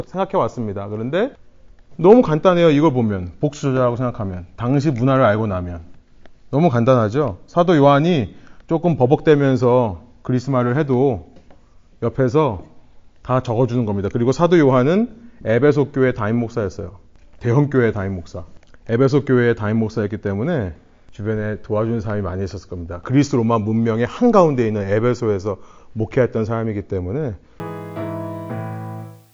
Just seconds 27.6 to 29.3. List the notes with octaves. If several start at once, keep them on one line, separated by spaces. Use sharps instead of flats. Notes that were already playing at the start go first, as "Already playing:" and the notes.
Already playing: G#2 E3 G#4
G#2 E3 E4
A2 E3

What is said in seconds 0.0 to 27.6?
생각해 왔습니다. 그런데 너무 간단해요. 이걸 보면. 복수자라고 생각하면. 당시 문화를 알고 나면. 너무 간단하죠. 사도 요한이 조금 버벅대면서 그리스말을 해도 옆에서 다 적어주는 겁니다. 그리고 사도 요한은 에베소 교회 담임 목사였어요. 대형 교회 담임 목사. 에베소 교회의 담임 목사였기 때문에 주변에 도와주는 사람이 많이 있었을 겁니다. 그리스 로마 문명의 한가운데 있는 에베소에서 목회했던 사람이기 때문에